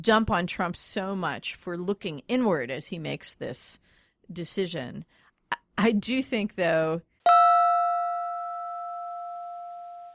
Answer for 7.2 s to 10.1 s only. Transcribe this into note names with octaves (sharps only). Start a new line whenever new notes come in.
F5 E6